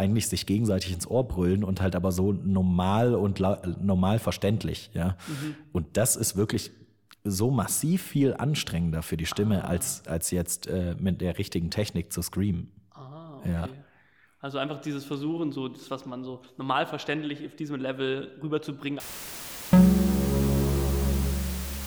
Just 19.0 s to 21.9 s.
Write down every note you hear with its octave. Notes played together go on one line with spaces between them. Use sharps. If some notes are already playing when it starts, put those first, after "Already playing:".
C#2 F#3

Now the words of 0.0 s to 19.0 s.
eigentlich sich gegenseitig ins Ohr brüllen und halt aber so normal und normal verständlich, ja. Mhm. Und das ist wirklich so massiv viel anstrengender für die Stimme, ah. als, als jetzt äh, mit der richtigen Technik zu screamen. Ah, okay. Ja. Also einfach dieses Versuchen, so das, was man so normal verständlich auf diesem Level rüberzubringen,